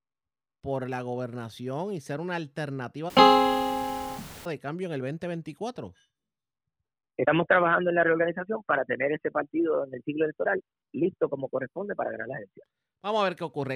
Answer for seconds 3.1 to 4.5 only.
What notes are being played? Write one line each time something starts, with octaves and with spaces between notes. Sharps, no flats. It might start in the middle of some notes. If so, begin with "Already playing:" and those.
C4 G#4